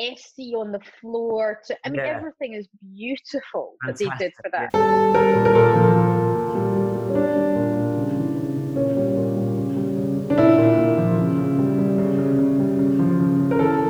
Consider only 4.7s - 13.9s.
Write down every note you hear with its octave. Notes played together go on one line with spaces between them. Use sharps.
G3 A4
G3
G3 A#4
A#2
A#4
A#2 A4
F3
F3
A#2
A#2
G3
G3
G3
C#4
G3 D4
G3
A#2
G3
C#3
E3
C#3
C#3
A#2 C#4
G3
A#2
G3
C#3
G3
C#3
C#3
D4
A#2 E4
A#2
A#2
F3
C#3
C#3
G3
G3
C#3
C#3
C#3
G3
C#3
F3
C#3
C#3
A#4
E3 A4